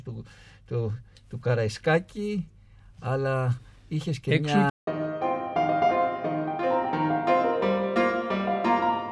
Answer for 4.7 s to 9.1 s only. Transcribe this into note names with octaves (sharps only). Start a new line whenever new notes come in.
D#3 D#5
C4 F4 G5
D#3 F5
D#5
F5
C4 F4
D#3 D#5
G5
C4 F4
A#5
G5
D#3 A#5
F5
C4 F4 D#5
C5
A#4
G3 C5
A#3 F4 C5
G3 D#5
F5
A#3 F4 A#5
A#5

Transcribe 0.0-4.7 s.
του, του, του Καραϊσκάκη αλλά είχες και Έξω μια...